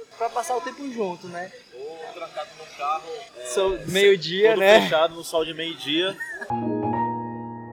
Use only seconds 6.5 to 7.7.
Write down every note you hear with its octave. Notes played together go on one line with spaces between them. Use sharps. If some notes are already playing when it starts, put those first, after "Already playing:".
Already playing: A#2 G#5
G#3 D#4
A#2 G#5
A#5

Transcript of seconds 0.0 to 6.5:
pra passar o tempo junto, né? Trancado no carro. é, Sou meio-dia, né? fechado no sol de meio-dia,